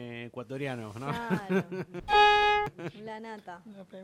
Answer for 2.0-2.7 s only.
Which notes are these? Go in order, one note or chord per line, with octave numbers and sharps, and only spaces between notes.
G#4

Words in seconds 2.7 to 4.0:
la nata.